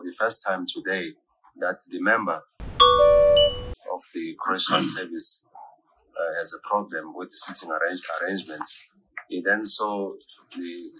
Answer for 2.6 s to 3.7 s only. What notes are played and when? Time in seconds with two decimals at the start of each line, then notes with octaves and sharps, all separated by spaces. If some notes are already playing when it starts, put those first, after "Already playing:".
2.80 B4 C#6 D6
2.99 D5
3.37 F#7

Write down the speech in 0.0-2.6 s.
the first time today that the member